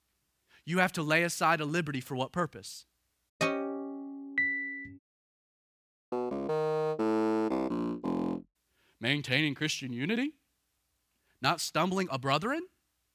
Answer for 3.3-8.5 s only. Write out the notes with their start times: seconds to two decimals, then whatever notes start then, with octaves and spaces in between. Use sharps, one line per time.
3.41 C#4 G4 D#5
4.38 B6
6.12 B2
6.31 C#2
6.49 D#3
6.99 A2
7.50 C2
7.70 A#1
8.03 F1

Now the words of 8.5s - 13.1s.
Maintaining Christian unity? Not stumbling a brethren?